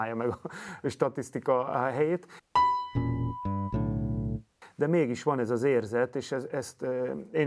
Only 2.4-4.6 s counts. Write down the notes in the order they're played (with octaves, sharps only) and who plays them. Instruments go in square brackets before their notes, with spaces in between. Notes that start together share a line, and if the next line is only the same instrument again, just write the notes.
[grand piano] B5
[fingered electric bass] E1 A#2 C#4
G2
B1 A2 D3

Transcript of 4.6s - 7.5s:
de mégis van ez az érzet, és ez, ezt én